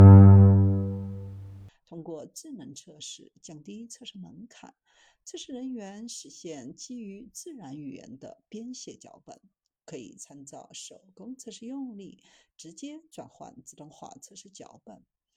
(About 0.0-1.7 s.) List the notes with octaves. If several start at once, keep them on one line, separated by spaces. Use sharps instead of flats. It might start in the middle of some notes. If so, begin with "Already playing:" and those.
Already playing: G2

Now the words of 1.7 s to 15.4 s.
通过智能测试降低测试门槛，测试人员实现基于自然语言的编写脚本。可以参照手工测试用力，直接转换自动化测试脚本。